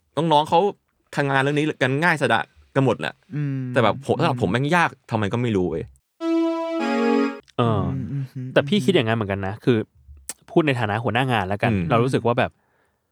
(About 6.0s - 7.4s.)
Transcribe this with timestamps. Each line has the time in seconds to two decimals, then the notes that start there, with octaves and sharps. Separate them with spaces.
6.20 E4
6.79 A#3 C#4 G#4 D#7